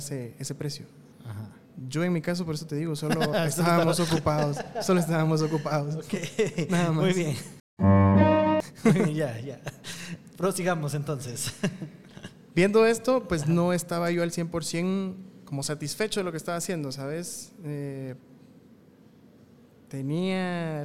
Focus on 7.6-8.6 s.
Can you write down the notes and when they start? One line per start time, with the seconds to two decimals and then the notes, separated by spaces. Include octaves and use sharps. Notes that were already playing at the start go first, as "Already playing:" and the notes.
7.80 G2
8.18 D#4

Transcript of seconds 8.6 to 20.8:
Muy bien, ya, ya. Prosigamos entonces. Viendo esto, pues no estaba yo al 100% como satisfecho de lo que estaba haciendo, ¿sabes? Eh, tenía